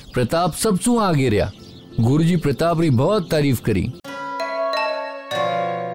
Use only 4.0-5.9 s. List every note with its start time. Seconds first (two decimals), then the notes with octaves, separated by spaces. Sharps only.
4.04 C#4 B4
4.40 C#5 E5
4.73 D#5 A5
5.31 B2 F3 D5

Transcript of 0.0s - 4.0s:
प्रताप सबसू आगे रहा गुरु जी प्रताप री बहुत तारीफ़ करी।